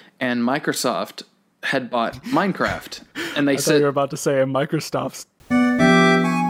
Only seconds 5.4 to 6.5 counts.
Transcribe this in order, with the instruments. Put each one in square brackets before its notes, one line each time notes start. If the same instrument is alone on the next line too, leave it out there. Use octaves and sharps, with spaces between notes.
[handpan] B3 [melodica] D5 F#5
[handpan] F3 B3 D4 [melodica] G4 E5 D6
[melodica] G#5 C#6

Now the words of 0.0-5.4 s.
and Microsoft had bought Minecraft, and they I thought you were about to say Microsoft.